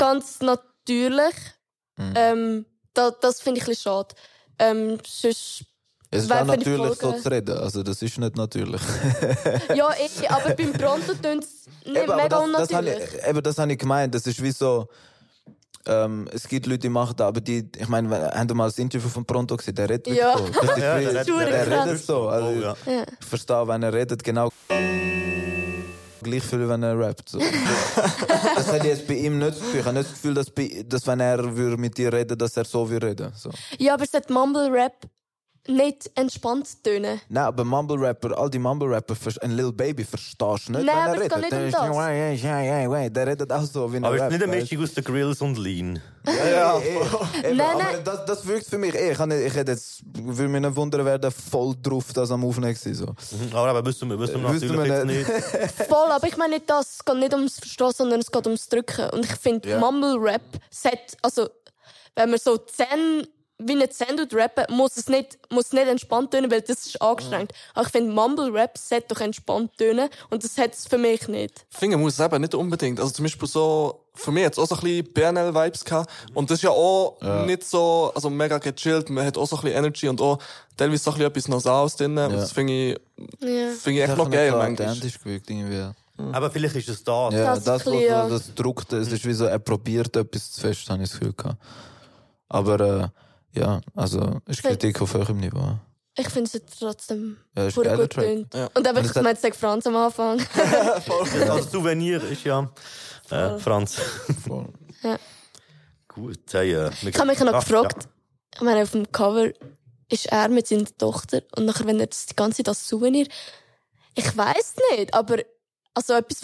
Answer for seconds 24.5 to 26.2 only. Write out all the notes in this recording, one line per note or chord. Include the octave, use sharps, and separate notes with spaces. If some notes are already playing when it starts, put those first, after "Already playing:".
F2 F#3 C#4 D5 E7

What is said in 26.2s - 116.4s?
gleich viel, wie wenn er rappt. So. das hätte ich jetzt bei ihm nicht das Gefühl. Ich habe nicht das Gefühl, dass, bei, dass wenn er würde mit dir reden dass er so will reden. So. Ja, aber es hat Mumble Rap nicht entspannt tönen. Nein, aber Mumble Rapper, all die Mumble Rapper, vers- ein Lil Baby verstehst du nicht, Nein, wenn aber er es geht redet. nicht Der um ist- das. Ja, ja, ja, ja, ja. Der redet auch so, wie er Aber es ist nicht eine Mischung aus den Grills und Lean. Ja, eh, eben, Nein, aber nein. Das, das wirkt für mich eh. Ich, kann nicht, ich hätte jetzt, würde mich nicht wundern, wer da voll drauf das am Aufnehmen war. So. Mhm. Aber eben wissen wir, wissen wir Wissen natürlich wir jetzt nicht. Voll, aber ich meine nicht das. Es geht nicht ums Verstehen, sondern es geht ums Drücken. Und ich finde, Ja. Mumble Rap set, also, wenn man so Zen, wie Zen tut rappen, muss es nicht, muss nicht entspannt tönen, weil das ist angestrengt. Aber ich finde, Mumble Rap set doch entspannt tönen. Und das hat es für mich nicht. Finger muss es eben nicht unbedingt. Also zum Beispiel so, für mich jetzt auch so ein bisschen BNL-Vibes gehabt. Und das ist ja auch nicht so, also mega gechillt. Man hat auch so ein bisschen Energy und auch teilweise so ein bisschen etwas Nasales drin. Und das finde ich, Ja. finde ich echt noch geil, manchmal. Authentisch gewirkt, irgendwie. Aber vielleicht ist es da. Ja, Das das, ist was ja. das druckt, es ist wie so, er probiert etwas zu fest, habe ich das Gefühl gehabt. Aber, äh, ja, also, ist Kritik auf höherem Niveau. Ich finde es trotzdem Ja, ist gut Track. Ja. Und aber Und ich meine, sag Franz am Anfang. Also Souvenir ist ja äh, Franz. Voll. Gut, hey, äh, Ich habe mich noch Ah, gefragt, ich meine, auf dem Cover ist er mit seiner Tochter und nachher, wenn er das die ganze Zeit als Souvenir, ich weiß nicht, aber also etwas,